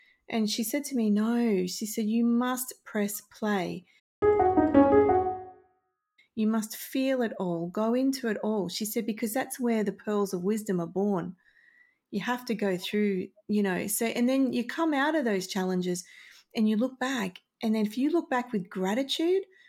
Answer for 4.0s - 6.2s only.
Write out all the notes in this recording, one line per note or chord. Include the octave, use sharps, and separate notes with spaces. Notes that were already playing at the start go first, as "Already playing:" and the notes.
G#4
F#4
D#4
C#4
G#4
F#4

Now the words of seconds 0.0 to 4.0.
And she said to me, No, she said, you must press play.